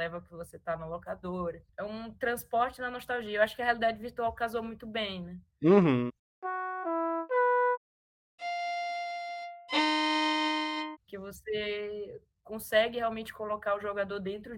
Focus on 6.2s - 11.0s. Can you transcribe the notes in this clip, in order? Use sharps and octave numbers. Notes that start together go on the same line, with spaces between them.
F#4
E4
B4
F5
D#4 C6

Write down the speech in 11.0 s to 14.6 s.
Que você consegue realmente colocar o jogador dentro